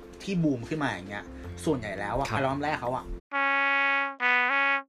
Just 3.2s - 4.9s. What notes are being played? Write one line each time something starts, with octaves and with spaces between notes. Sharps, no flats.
C#4
B3
C#4